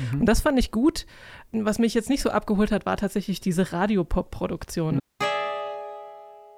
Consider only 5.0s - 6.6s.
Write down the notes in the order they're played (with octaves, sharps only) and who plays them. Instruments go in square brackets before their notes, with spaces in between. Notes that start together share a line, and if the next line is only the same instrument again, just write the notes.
[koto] G#4 D5 E5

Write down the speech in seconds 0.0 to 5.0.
Und das fand ich gut. Was mich jetzt nicht so abgeholt hat, war tatsächlich diese Radiopop-Produktion.